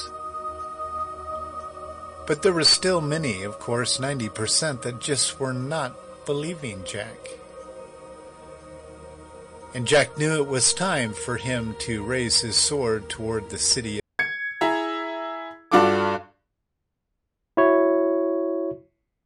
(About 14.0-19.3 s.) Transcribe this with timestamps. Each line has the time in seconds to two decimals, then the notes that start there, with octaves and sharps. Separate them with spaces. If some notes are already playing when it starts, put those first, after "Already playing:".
14.19 G#6 C#7
14.61 E4 G#4 E5 A#5
15.72 G2 D4 F4 F#4 A4 D6
17.57 E4 F#4 C#5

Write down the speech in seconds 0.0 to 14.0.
But there were still many, of course, 90%, that just were not believing Jack. And Jack knew it was time for him to raise his sword toward the city